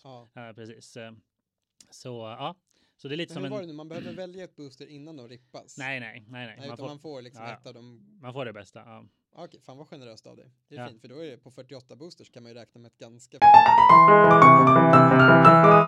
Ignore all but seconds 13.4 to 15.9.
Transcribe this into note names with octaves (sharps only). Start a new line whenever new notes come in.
G#5
A5
A#5
B5
E3 C6
G#3
E3
D6
C3 C#6
C3
D6
E3
C3 E6
C3
F6
E3
E3 E6
G#3 D6
D#6